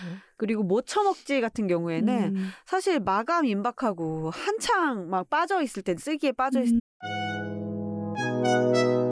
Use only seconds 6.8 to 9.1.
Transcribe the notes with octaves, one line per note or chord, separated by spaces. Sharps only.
G#2 E3 G#3 F#5
B2 G#3 D#4 G#5
F#5
E5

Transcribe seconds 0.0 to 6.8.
그리고 못 처먹지 같은 경우에는 음. 사실 마감 임박하고 한창 막 빠져 있을 때 쓰기에 빠져 있을 음.